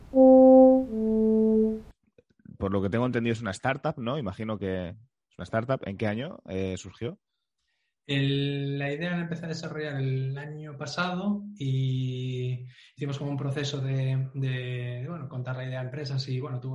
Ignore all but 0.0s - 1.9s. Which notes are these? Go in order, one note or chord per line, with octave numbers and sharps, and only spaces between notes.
C4
A3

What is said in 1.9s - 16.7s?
por lo que tengo entendido es una startup, ¿no? Imagino que es una startup. ¿En qué año eh, surgió? la idea la empecé a desarrollar el año pasado y hicimos como un proceso de, de, bueno, contar la idea a empresas y bueno, tuvo